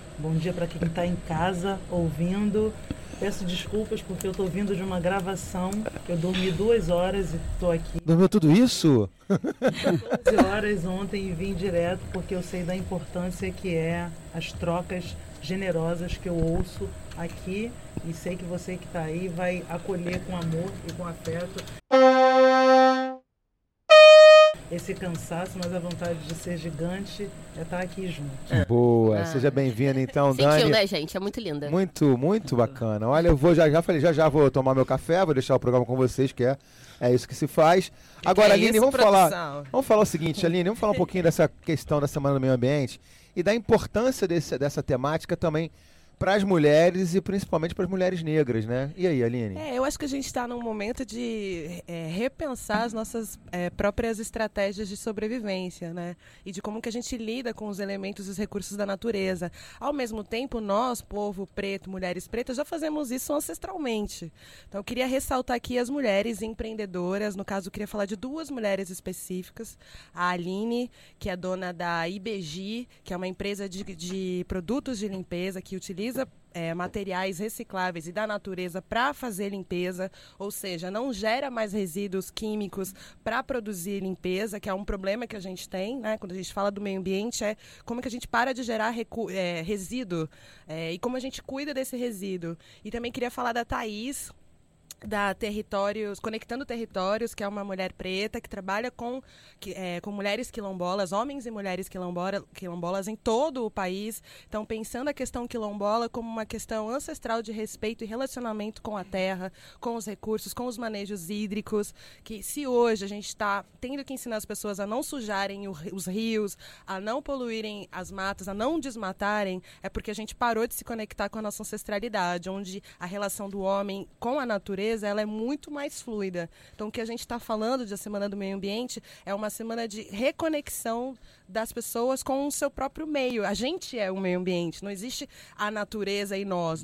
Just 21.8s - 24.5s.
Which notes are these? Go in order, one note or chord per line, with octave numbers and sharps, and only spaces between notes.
C4
D#5